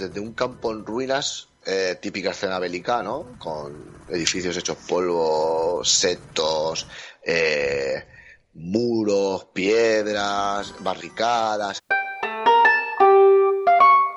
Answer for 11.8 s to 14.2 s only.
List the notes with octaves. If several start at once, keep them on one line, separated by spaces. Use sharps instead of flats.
G5
A3
A#4
A5
G4
F5
C#6